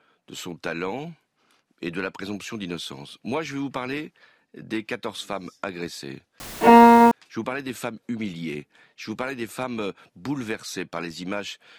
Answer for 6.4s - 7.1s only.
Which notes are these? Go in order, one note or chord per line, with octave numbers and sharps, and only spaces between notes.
A#3